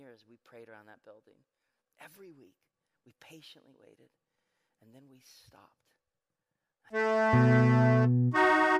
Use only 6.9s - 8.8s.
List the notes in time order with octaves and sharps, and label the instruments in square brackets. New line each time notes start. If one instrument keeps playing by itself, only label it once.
[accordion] A3
[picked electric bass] B2
[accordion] D#4 F#4